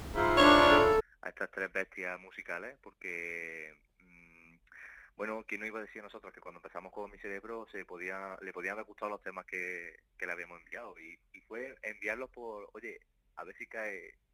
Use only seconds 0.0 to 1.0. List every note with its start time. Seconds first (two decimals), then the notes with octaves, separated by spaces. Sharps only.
0.15 G#2 E4 F4
0.37 D4 C#5
0.71 A4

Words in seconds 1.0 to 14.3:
a estas tres bestias musicales, porque mm, bueno, ¿quién no iba a decir a nosotros que cuando empezamos con mi cerebro se podía, le podían haber gustado los temas que, que le habíamos enviado? Y, y fue enviarlos por, oye, a ver si cae